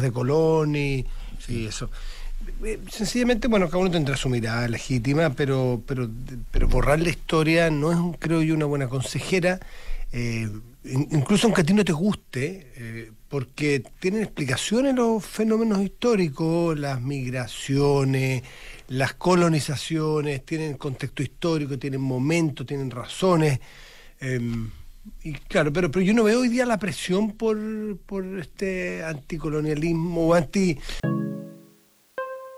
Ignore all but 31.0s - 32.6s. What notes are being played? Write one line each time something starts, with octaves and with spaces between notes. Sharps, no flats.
C#3 E3 G#3 C#5
C5